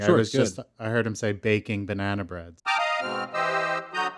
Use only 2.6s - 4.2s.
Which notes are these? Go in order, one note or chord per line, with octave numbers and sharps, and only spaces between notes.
G5 A5 A#5 D6 D#6 F6
D#5 F5 A#5 D#6
G#2 B2 C4 F6
E3 G4 C5 D#5 E6
D3 F#3 F#4 A#5 D#6 G6